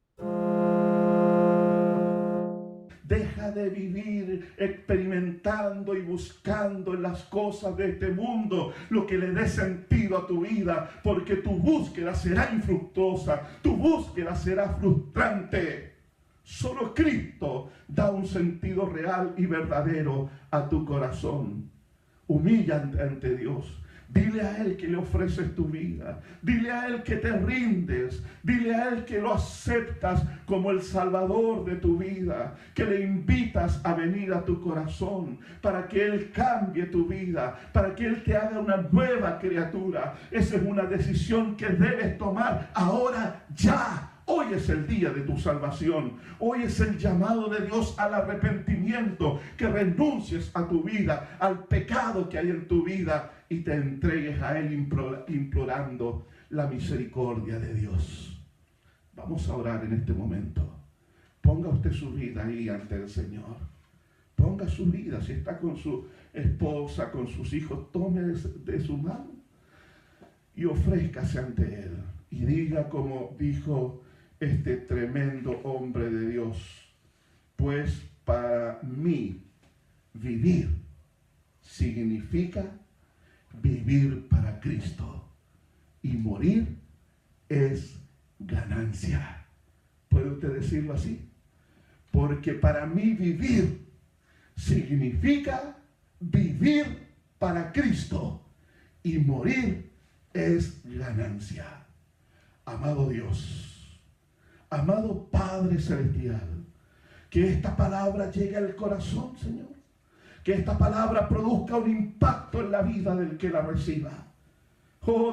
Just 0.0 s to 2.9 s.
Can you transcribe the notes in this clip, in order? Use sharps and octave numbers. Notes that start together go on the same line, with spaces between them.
F3 G#3